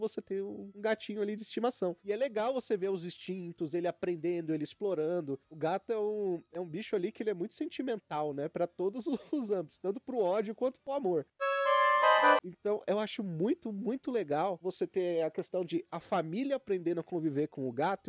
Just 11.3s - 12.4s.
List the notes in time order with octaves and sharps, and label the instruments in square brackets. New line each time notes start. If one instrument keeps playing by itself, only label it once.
[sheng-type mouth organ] C#5 E6
[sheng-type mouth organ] D5 [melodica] C6
[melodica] C5 D#5 B5 [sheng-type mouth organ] G#5 A5 C6
[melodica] D4 B4 [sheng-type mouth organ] D5 G5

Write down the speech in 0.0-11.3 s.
você tem um gatinho ali de estimação. E é legal você ver os instintos, ele aprendendo, ele explorando. O gato é um, é um bicho ali que ele é muito sentimental, né? Pra todos os âmbitos, tanto pro ódio quanto pro amor.